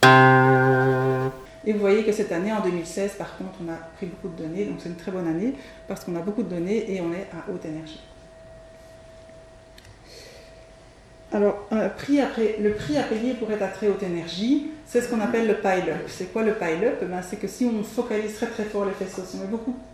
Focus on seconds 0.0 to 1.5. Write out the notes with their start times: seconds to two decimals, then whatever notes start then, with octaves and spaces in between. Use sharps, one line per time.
0.03 C3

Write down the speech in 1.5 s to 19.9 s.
Et vous voyez que cette année, en 2016, par contre, on a pris beaucoup de données, donc c'est une très bonne année parce qu'on a beaucoup de données et on est à haute énergie. Alors, le prix à payer pour être à très haute énergie, c'est ce qu'on appelle le pile-up. C'est quoi le pile-up? Eh ben, C'est que si on focalise très très fort les faisceaux, si on met beaucoup